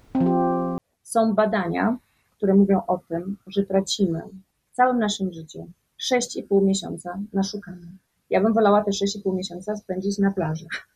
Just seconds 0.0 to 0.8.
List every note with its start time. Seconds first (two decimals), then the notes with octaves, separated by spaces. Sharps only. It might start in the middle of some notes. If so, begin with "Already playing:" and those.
0.15 C4
0.21 F3
0.26 G4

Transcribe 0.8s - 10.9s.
Są badania, które mówią o tym, że tracimy w całym naszym życiu 6,5 miesiąca na szukanie. Ja bym wolała te 6,5 miesiąca spędzić na plaży,